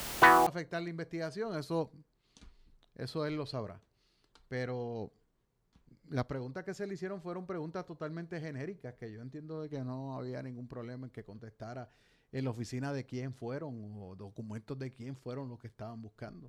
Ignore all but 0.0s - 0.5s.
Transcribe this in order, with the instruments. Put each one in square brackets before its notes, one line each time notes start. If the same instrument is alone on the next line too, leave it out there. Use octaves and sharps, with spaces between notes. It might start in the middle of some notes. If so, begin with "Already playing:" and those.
[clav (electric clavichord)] E3 B3 F#4 B4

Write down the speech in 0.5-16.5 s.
afectar la investigación, eso, eso él lo sabrá. Pero las preguntas que se le hicieron fueron preguntas totalmente genéricas, que yo entiendo de que no había ningún problema en que contestara en la oficina de quién fueron o documentos de quién fueron los que estaban buscando.